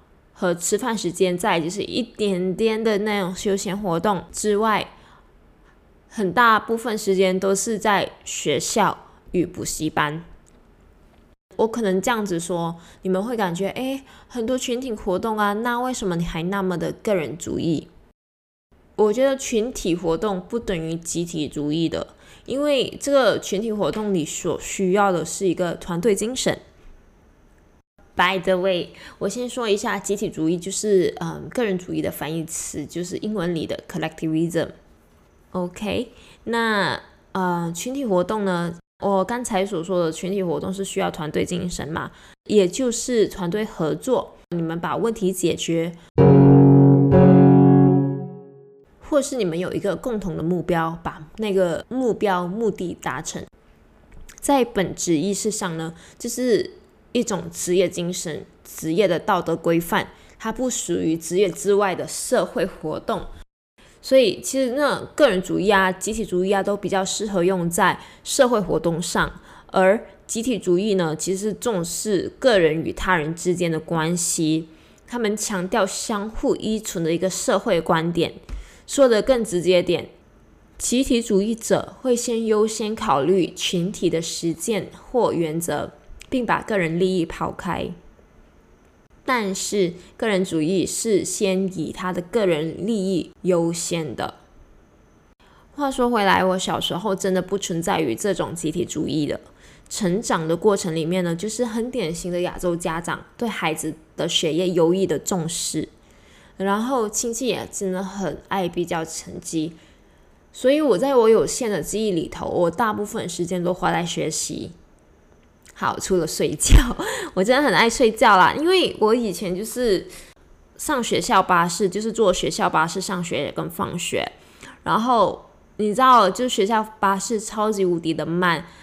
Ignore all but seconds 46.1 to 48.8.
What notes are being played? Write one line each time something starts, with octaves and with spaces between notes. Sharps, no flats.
C#3 F#3 A#4
C#3 F#3